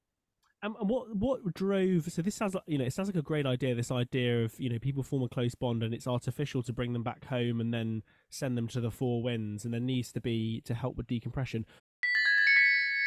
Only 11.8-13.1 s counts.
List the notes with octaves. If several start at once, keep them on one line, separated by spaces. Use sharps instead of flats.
B6
A6
G#6
A6
C#7
B6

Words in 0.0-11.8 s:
Um, and what what drove? So this sounds like you know it sounds like a great idea. This idea of you know people form a close bond and it's artificial to bring them back home and then send them to the four winds, and there needs to be to help with decompression.